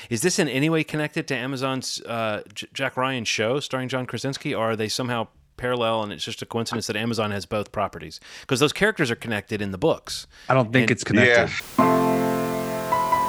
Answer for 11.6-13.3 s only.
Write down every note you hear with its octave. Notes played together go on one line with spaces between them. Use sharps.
C3 F3 A3 C6
B5
B5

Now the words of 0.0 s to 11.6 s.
Is this in any way connected to Amazon's uh, J- Jack Ryan show starring John Krasinski, or are they somehow parallel and it's just a coincidence that Amazon has both properties? Because those characters are connected in the books. I don't think And- it's connected Yeah.